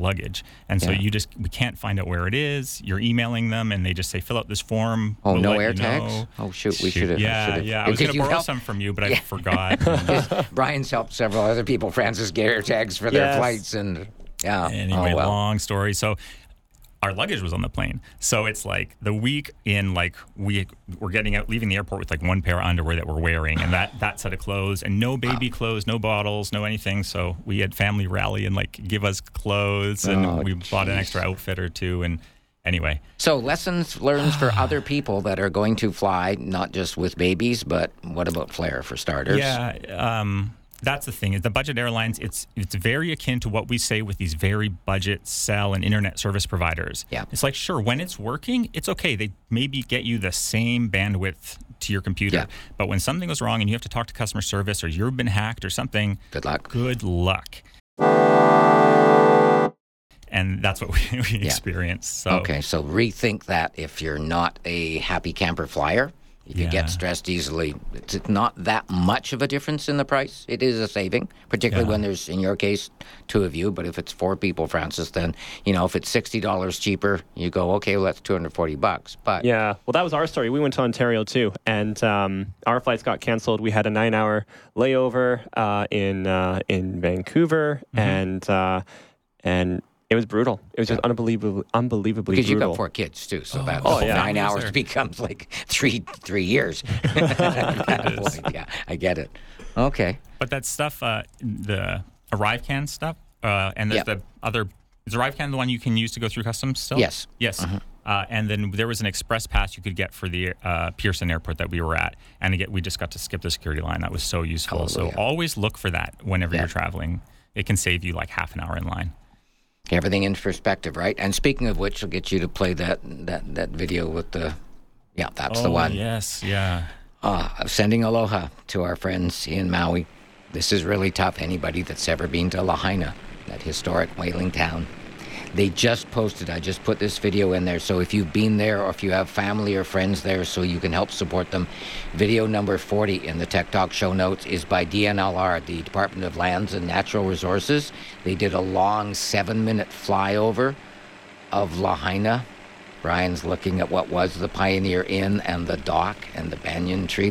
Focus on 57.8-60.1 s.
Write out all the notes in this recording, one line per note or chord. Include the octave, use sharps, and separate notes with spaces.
D3 E3 A3 B3 D4 G4